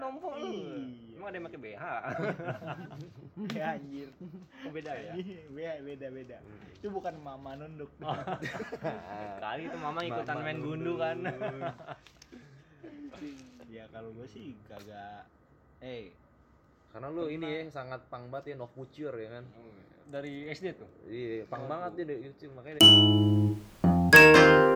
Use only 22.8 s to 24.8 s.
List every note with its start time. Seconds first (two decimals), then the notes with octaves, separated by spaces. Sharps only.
22.81 G#2 E4 F#7
23.84 F2
24.13 D#2 D#3 A#4 G#6 E7
24.34 C4 F4 G4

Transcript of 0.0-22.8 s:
nompo lu Iya. emang ada yang pakai BH Ya anjir. Oh, beda ya Iya, beda beda beda. Itu bukan mama nunduk. kali itu mama ikutan Mama main gundu kan ya kalau gue sih kagak eh Karena lu ini ya, sangat pang banget ya, no future ya kan. dari SD tuh Iya, pang banget dia dari kecil, makanya